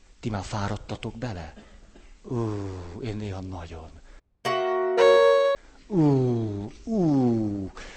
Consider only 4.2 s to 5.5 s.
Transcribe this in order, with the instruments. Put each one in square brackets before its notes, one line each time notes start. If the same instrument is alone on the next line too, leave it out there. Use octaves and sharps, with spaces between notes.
[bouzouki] A#3 F#4 E5
[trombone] A#4 [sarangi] C#5